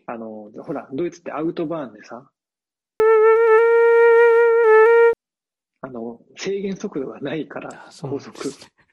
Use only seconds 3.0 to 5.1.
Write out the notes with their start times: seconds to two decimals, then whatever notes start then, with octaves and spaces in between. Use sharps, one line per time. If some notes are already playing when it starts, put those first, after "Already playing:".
Already playing: A4
3.36 A#4
3.47 A4
3.58 A#4
4.64 A4
4.86 A#4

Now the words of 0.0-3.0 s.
あの、ほら、ドイツってアウトバーンでさ、